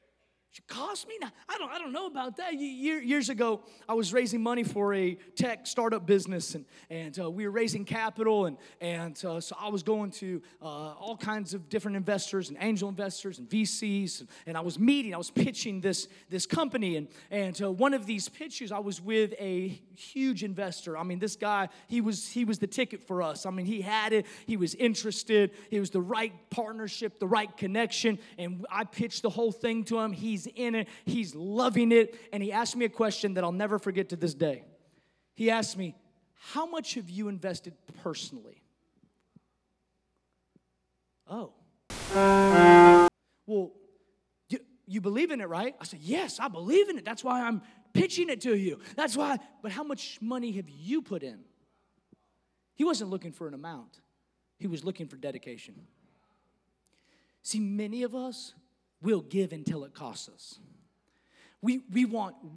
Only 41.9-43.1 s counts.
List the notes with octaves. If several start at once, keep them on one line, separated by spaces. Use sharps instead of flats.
G3
F3